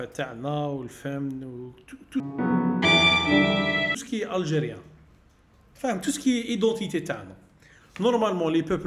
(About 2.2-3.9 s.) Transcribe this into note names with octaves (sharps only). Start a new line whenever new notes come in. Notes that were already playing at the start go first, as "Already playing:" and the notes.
Already playing: C#3
F#3 B3
E2 D6
D3 G3 E5